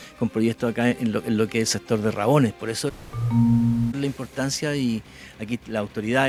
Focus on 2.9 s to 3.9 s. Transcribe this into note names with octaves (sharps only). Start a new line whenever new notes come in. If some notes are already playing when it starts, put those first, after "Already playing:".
A#2
B2
A#3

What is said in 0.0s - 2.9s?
con proyectos acá en lo, que es el sector de Rabones. Por eso